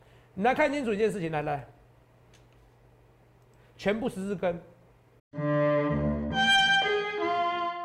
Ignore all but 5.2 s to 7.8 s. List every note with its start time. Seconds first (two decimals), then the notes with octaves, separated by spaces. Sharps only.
5.37 D3
5.94 D2
6.34 G5
6.86 G#4
7.21 F4